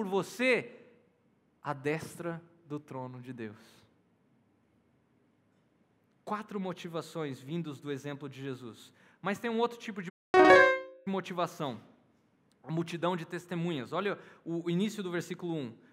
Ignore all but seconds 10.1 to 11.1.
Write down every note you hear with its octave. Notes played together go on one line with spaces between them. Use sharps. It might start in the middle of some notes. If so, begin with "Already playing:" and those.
F#4
D#4
F#4
C#5
C5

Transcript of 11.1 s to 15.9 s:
motivação a multidão de testemunhas. Olha o início do versículo 1.